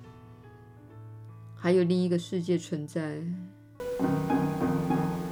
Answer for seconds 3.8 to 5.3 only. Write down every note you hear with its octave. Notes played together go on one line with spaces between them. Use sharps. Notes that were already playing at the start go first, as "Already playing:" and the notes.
Already playing: B4
F#2 D#3
F#2 D#3 G#5
F2 D#3
F2 D#3 G#5